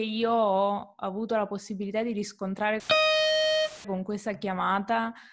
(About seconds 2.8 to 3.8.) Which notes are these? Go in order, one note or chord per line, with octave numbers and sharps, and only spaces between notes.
D#5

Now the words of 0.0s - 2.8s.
io ho avuto la possibilità di riscontrare